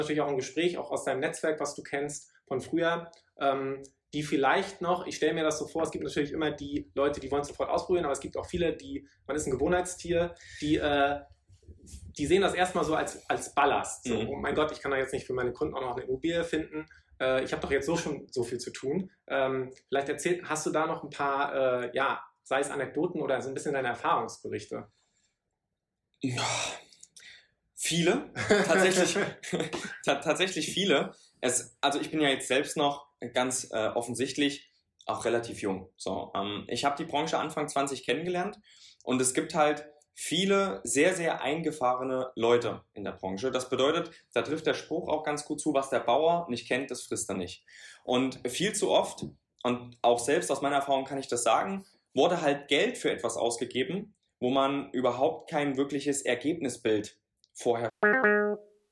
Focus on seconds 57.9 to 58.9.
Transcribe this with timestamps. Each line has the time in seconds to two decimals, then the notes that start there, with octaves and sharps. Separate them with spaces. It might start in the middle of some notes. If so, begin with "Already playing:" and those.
58.03 G#3
58.13 C4
58.24 G#3